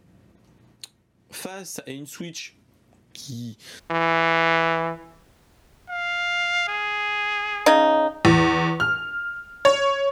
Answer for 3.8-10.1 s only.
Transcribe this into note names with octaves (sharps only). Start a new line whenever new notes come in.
E3
F5
G#4
C#3 D#4
E2
F6
C#5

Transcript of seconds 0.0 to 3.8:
face à une Switch qui